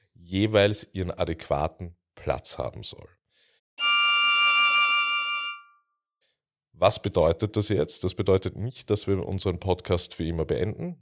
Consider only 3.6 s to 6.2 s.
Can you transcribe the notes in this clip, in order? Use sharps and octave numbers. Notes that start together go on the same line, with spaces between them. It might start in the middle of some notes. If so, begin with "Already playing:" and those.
D6 F6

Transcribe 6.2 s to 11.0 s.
Was bedeutet das jetzt? Das bedeutet nicht, dass wir unseren Podcast für immer beenden.